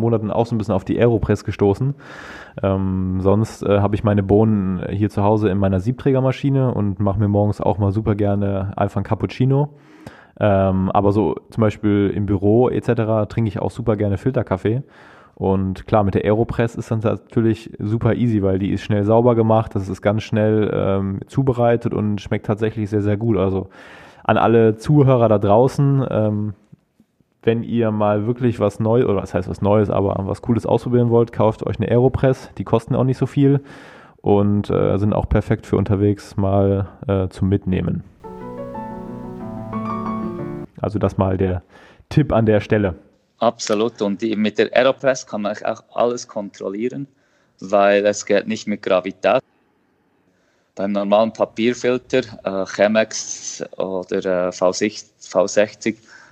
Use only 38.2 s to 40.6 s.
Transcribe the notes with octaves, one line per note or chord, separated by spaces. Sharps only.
F#3 A4
B2 B4
B2 C#5
A3 A5
F#3
B2
F#3
A2
A2
A3 C#6
D6
F#3 C#6
A2 C#6
F3
D3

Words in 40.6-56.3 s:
Also das mal der Tipp an der Stelle. Absolut. Und die, mit der Aeropress kann man auch alles kontrollieren, weil es geht nicht mit Gravität. Beim normalen Papierfilter, äh, Chemex oder äh, V60, V60